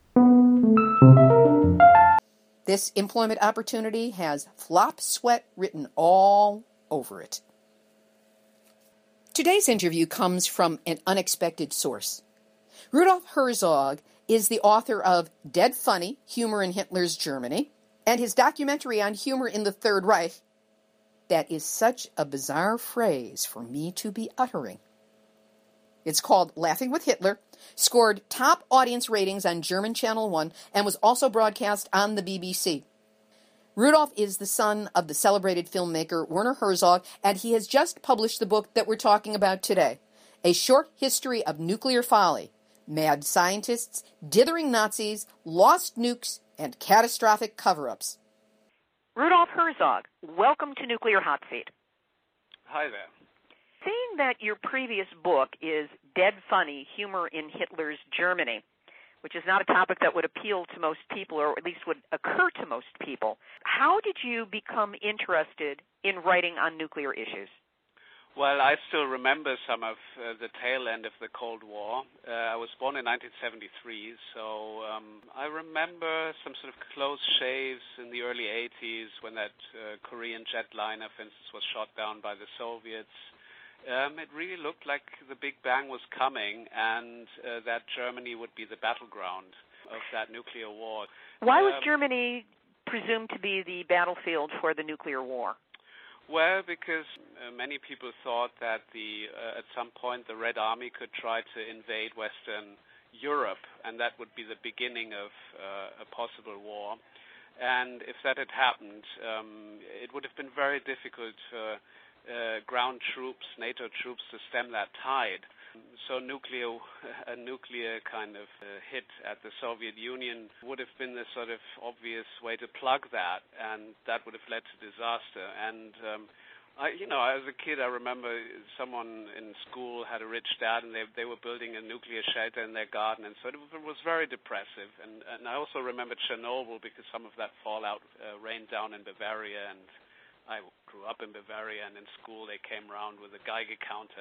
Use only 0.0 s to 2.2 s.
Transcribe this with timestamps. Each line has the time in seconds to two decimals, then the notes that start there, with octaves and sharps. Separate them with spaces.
0.16 B3
0.63 A3
0.77 E6
1.02 C3
1.17 E5
1.30 A#4
1.45 D4
1.64 F2
1.80 F5
1.95 A5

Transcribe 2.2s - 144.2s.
This employment opportunity has flop sweat written all over it. Today's interview comes from an unexpected source. Rudolf Herzog is the author of Dead Funny Humor in Hitler's Germany and his documentary on humor in the Third Reich. That is such a bizarre phrase for me to be uttering. It's called Laughing with Hitler, scored top audience ratings on German Channel 1, and was also broadcast on the BBC. Rudolf is the son of the celebrated filmmaker Werner Herzog, and he has just published the book that we're talking about today A Short History of Nuclear Folly Mad Scientists, Dithering Nazis, Lost Nukes, and Catastrophic Cover Ups. Rudolf Herzog, welcome to Nuclear Hot Seat. Hi there. Seeing that your previous book is Dead Funny Humor in Hitler's Germany, which is not a topic that would appeal to most people or at least would occur to most people, how did you become interested in writing on nuclear issues? Well, I still remember some of uh, the tail end of the Cold War. Uh, I was born in 1973, so um, I remember some sort of close shaves in the early 80s when that uh, Korean jetliner, for instance, was shot down by the Soviets. Um, it really looked like the Big Bang was coming and uh, that Germany would be the battleground of that nuclear war. Why was um, Germany presumed to be the battlefield for the nuclear war? Well, because uh, many people thought that the uh, at some point the Red Army could try to invade Western Europe, and that would be the beginning of uh, a possible war. And if that had happened, um, it would have been very difficult for uh, ground troops, NATO troops, to stem that tide. So nuclear, a nuclear kind of uh, hit at the Soviet Union would have been the sort of obvious way to plug that, and that would have led to disaster. And um, I, you know, as a kid, I remember someone in school had a rich dad, and they they were building a nuclear shelter in their garden, and so it, was very depressive. And and I also remember Chernobyl because some of that fallout uh, rained down in Bavaria, and I grew up in Bavaria, and in school they came around with a Geiger counter